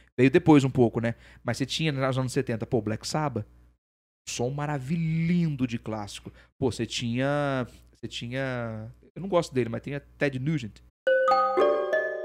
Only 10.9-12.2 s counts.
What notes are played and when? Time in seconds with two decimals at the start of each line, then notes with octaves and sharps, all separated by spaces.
11.07 C5
11.28 G5 D#6
11.57 F#4 G4 A4 D5
11.93 D#5